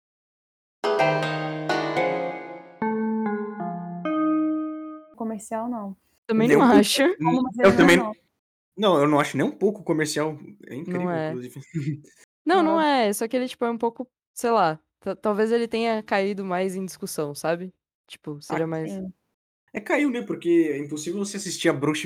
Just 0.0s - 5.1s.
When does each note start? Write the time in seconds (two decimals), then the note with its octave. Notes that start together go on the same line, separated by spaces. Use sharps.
0.84 G3 A3 G#4 B4
0.99 D#3 C5 E5 G5 A#5
1.23 C#5 D#5 F5
1.69 G#3 D4 E4 F#4 A#4 D#5
1.97 F3 C#4 G#4 F#5
2.82 A3
3.26 G#3
3.60 F3
4.05 D#4